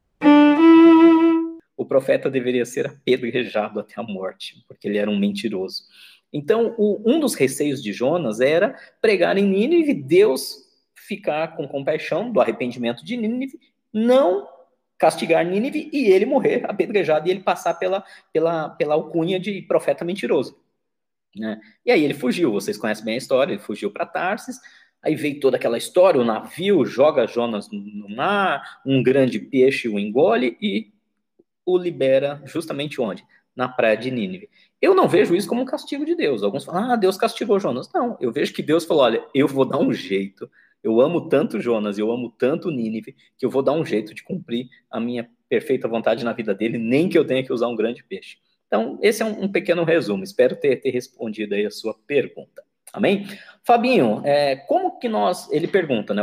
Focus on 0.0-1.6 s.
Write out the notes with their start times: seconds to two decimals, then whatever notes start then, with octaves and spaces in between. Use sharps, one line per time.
0.23 D4
0.60 E4